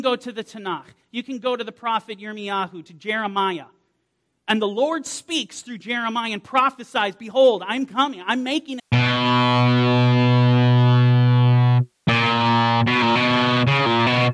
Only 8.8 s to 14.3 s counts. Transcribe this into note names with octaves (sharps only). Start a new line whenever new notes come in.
B2
A#2
B2
A#2
B2
C#3
A#2
B2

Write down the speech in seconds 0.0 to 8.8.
go to the Tanakh. You can go to the prophet Yirmiyahu, to Jeremiah. And the Lord speaks through Jeremiah and prophesies, Behold, I'm coming. I'm making